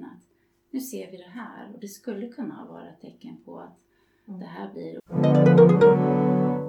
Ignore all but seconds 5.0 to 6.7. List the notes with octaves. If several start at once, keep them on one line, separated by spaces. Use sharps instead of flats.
D3 F3 G#3 B3
D#5
D5
B4
A#4
G#4
D3 F#3 B3 A#4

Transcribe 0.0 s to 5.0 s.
att nu ser vi det här. Och det skulle kunna vara ett tecken på att Mm. det här blir